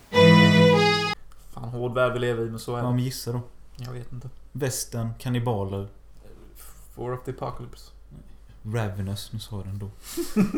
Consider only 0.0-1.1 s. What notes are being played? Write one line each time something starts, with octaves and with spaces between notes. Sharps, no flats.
G#2 E3 B4
G#4